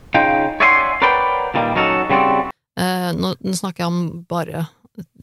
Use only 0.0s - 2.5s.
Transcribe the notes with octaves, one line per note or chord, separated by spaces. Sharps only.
C#3 D#4 F4 G5
C#5 D5 E5 F#5 G#5 C6
A#4 B4 C#5 D5 F#5 G5
A#2 D3 D#3 G3 A#3
F#3 C#4 D#4 F#4 A4
C#3 G3 C4 F#4 D5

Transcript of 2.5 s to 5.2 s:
Nå, nå snakker jeg om bare